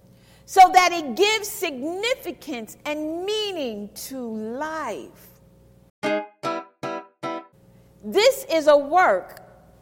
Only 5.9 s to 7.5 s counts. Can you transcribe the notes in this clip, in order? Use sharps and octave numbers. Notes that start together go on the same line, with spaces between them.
G#3 D#4 G#4
G3 B3 E4
G3 B3 E4
G3 B3 E4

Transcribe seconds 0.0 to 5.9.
so that it gives significance and meaning to life.